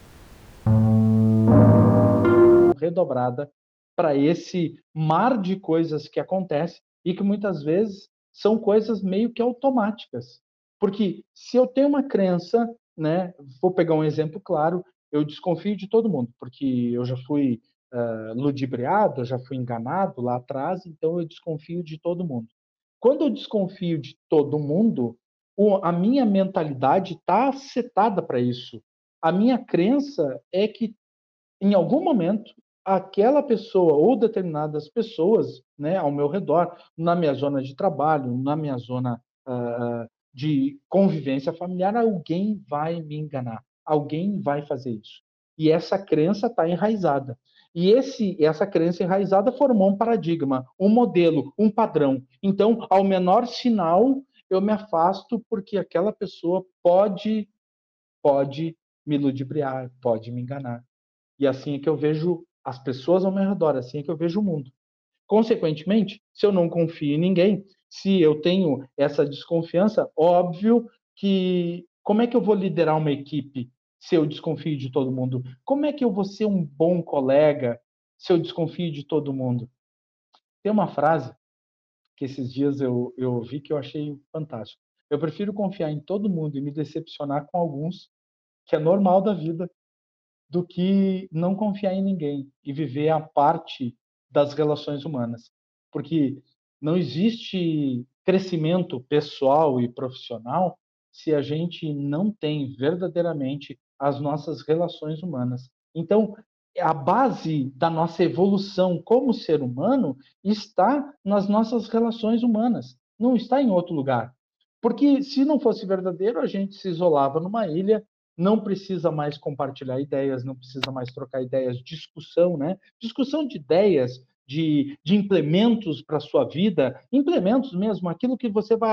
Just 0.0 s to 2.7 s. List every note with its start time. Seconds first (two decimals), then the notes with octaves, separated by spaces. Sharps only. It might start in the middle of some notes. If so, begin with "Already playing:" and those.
0.66 A2
1.47 A1 G2 A#3
2.25 F4